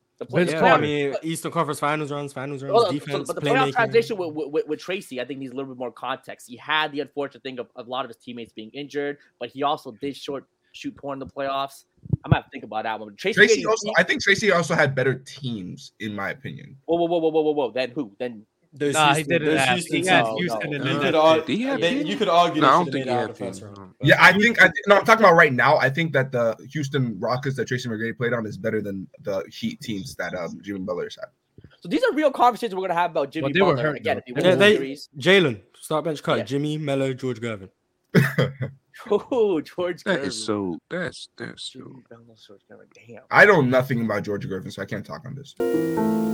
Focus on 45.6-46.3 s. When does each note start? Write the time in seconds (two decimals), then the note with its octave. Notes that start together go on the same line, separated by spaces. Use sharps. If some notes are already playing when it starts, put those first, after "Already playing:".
Already playing: C4 F4 A#4
45.73 E3
45.97 A3